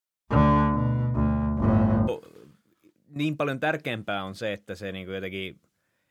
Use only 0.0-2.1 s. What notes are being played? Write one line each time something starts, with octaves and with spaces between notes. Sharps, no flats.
D2 D3
B2
D2
G1 A2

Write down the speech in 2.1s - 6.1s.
Niinku, niin paljon tärkeämpää on se, että se niinku jotenkin